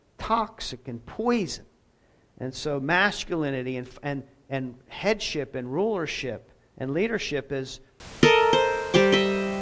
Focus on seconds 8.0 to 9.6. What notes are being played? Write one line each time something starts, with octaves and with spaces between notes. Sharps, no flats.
A4 A#4 D#5
C5
G3 C5 G5 D6
D#5 E5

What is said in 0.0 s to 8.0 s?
toxic and poison. And so, masculinity and, and, and headship and rulership and leadership is